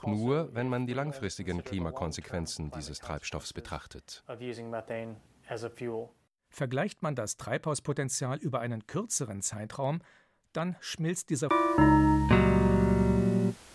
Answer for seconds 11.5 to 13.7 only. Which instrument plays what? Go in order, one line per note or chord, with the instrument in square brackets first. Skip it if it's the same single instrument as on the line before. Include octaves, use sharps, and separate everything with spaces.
[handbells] E4 F4 D5 [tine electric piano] D6
[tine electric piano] C#2 A#5 [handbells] D#4
[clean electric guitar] A#2 F#3 G3 [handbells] D#5